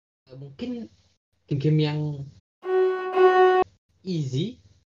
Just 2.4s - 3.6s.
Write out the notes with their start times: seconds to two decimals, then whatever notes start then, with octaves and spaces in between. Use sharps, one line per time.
2.64 F#4
3.14 F#4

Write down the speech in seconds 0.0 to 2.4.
mungkin game-game yang